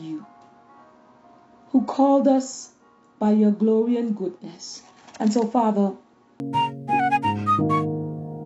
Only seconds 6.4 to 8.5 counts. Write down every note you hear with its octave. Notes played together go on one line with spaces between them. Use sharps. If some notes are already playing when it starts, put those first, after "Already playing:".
Already playing: C#3 A#3 C#4
C#3 A#5
A#3 C#4 G#5
F#5
G#5
G#2 A#5
D#6
D#3 A#3
C#6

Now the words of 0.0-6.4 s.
you, who called us by your glory and goodness. And so, Father,